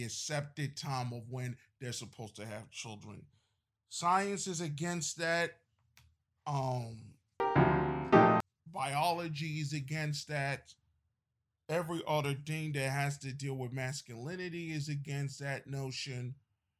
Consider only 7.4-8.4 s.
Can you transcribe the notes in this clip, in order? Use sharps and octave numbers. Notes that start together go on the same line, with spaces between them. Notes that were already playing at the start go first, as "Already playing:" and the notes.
Already playing: G4 A#4
D2 C3 F3
A#2 F3 A3 D#4 G4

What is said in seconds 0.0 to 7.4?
accepted time of when they're supposed to have children. Science is against that. Um,